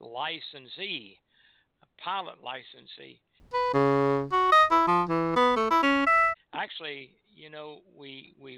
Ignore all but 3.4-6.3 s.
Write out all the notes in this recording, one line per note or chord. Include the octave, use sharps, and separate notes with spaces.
B4
C#3
F#4
D#5
E4
F3
E3
B3
A3
E4
C#4
E5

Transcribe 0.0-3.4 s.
licensee, a pilot licensee.